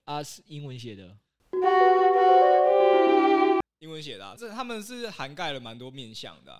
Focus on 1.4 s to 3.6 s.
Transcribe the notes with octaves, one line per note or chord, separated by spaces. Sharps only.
F#4
F#4 G4
B4
G4
F#4 B4
C5
D5
D5
G4 C5
F#4
E4
D4
E4
F#4